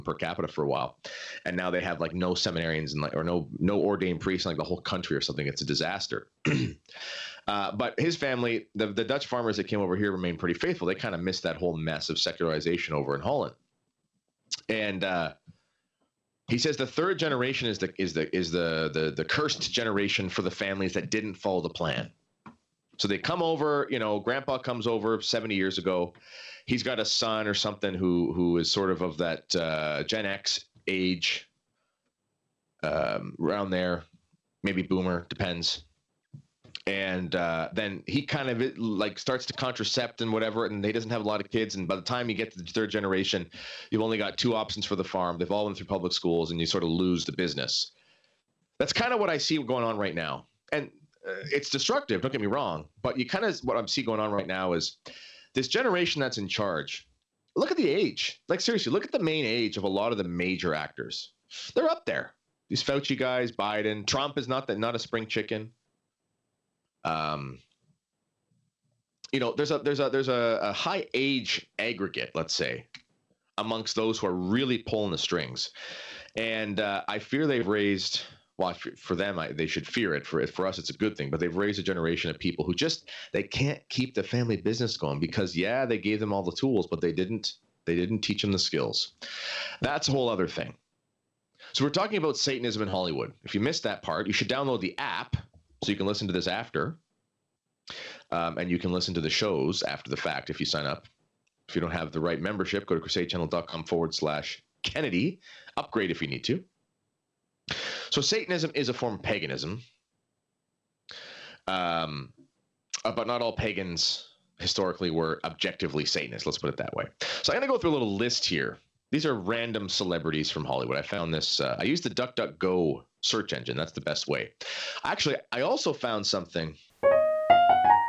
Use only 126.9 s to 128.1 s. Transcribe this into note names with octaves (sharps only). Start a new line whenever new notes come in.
C#5
D#5
F5
F#5
G#5
A#5